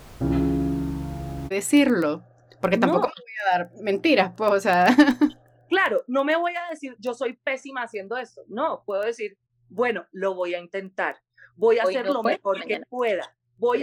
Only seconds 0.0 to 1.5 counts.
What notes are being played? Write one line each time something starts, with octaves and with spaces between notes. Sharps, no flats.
C#2 C#3 E3